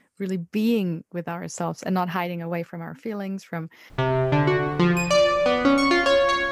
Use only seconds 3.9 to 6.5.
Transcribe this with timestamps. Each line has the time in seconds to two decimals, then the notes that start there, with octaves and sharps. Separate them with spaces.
3.98 C3
4.32 D3
4.47 F#4
4.79 F3
4.97 D#7
5.11 D5
5.46 B3
5.65 C#4
5.78 C#6
5.91 F4
6.06 C#5
6.29 C#5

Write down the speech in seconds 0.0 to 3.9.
really being with ourselves and not hiding away from our feelings from